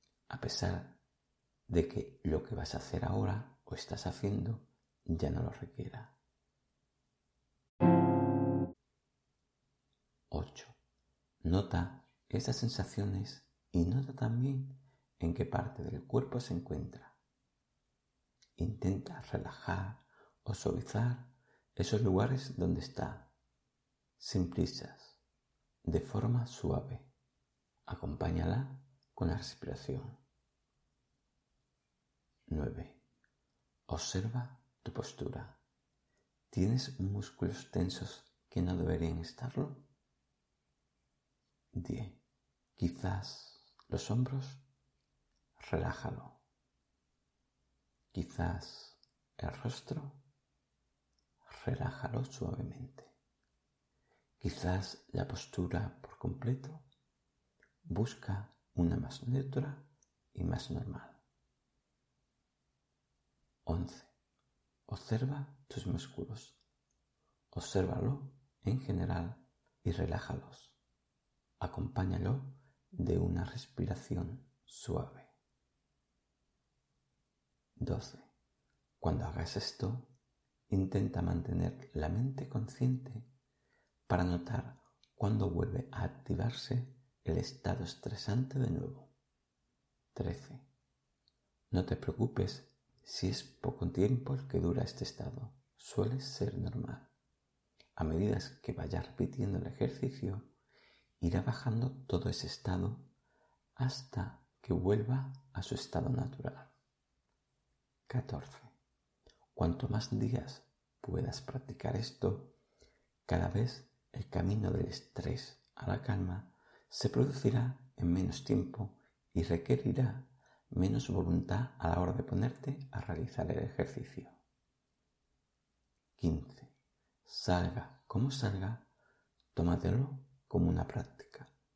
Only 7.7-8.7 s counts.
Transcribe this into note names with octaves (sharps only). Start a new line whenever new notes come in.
G#2 C#3 F3 C4 C#4 E4